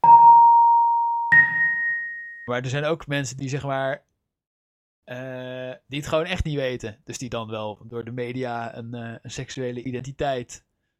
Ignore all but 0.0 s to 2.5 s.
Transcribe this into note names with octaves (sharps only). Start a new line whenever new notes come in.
A#5
A#6